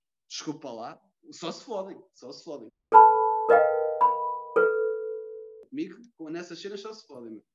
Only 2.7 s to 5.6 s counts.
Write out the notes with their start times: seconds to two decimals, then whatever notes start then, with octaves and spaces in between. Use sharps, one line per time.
2.92 A4 B4 A5 B5
3.49 A#4 B4 D#5 F5 G5
4.01 B5
4.56 A4 B4